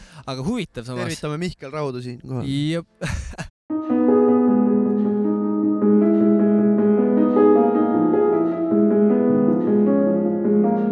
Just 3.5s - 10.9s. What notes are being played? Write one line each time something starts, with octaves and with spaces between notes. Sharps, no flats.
D#4
B3
G#4
B3
G#3
G#3
G#3
G#3
D#4
D#4
D#4
G#3
E4
G#3
G#3
G#3
G#3
B3
D#4
G#4
A#3
D#4
F3
G#4
E4
E4
G#3
G#3
B3
D#3
F3
G#3
C#4
F3
F3
G#3
A#3